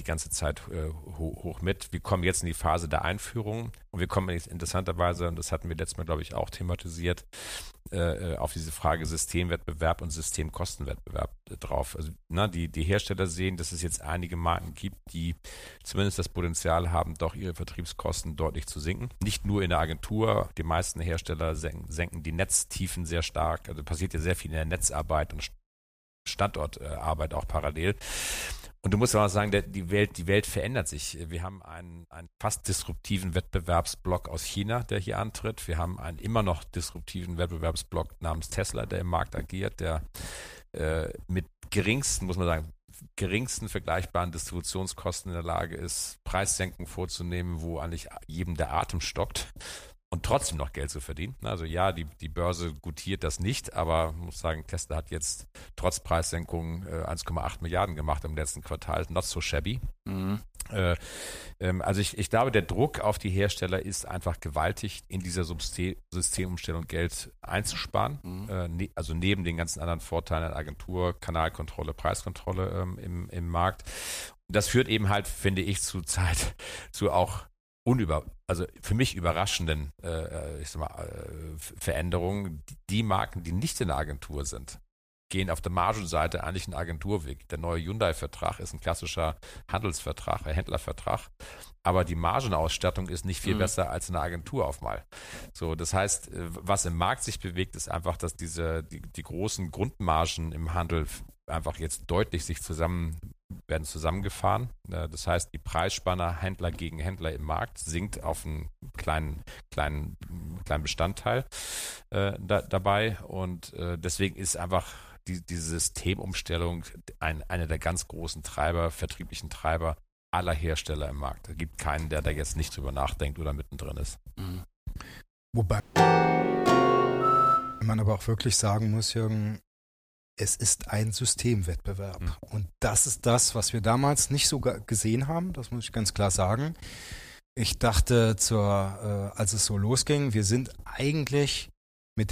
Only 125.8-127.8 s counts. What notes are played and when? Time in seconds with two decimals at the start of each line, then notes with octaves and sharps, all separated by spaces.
125.96 F#1 E3 F#4 G4 A#4 C5 F#5 A5
126.66 D#2 C3 F4 A#5 C#6
127.22 E6